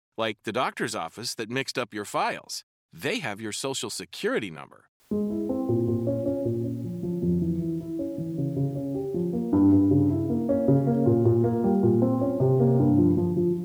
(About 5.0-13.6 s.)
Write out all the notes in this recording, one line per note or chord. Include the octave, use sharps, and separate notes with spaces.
G#3
E4
C4
A#2
A#2
C#4
C#4
A#2
C#4
F3
F3
F2
E3
E4
E4
C#4
E3
C#3
C#3
C#4
G4
F3
A#3
G2
G2
C#3
E4
A#3
C#4
C#3
A#3
A#2
A#2
A#3
G3
A#2
C4
C#4
C3
A#3
G2
F3
F3
F3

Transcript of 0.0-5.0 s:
Like the doctor's office that mixed up your files. They have your social security number.